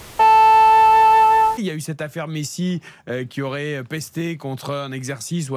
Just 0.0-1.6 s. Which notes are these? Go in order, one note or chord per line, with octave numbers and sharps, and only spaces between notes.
A4